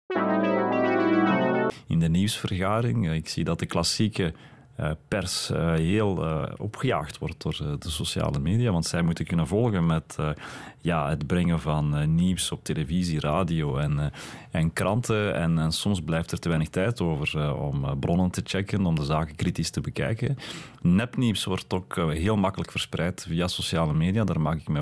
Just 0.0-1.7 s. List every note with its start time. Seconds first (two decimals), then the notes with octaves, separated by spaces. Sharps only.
0.10 F#4
0.14 A2 G3 C4 D#4 E4
0.28 D#4
0.43 E4
0.57 F#4
0.71 G4
0.84 F#4
0.98 E4
1.12 E4
1.25 C3 F#3 A3 C4 D#4 F#4
1.40 F#4
1.53 A4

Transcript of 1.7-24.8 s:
in de nieuwsvergaring. Ik zie dat de klassieke pers eh, heel eh, opgejaagd wordt door eh, de sociale media. Want zij moeten kunnen volgen met eh, ja, het brengen van eh, nieuws op televisie, radio en, eh, en kranten. En, en soms blijft er te weinig tijd over eh, om eh, bronnen te checken, om de zaken kritisch te bekijken. Nepnieuws wordt ook eh, heel makkelijk verspreid via sociale media. Daar maak ik mij